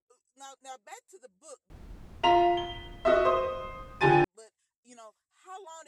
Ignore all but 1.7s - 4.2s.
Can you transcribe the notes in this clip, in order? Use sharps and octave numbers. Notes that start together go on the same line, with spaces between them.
F4 A#5 B6 F7
G7
F#4 D#5 E5
C5 D#6
D3 F3 G4 G#5 A6 D#7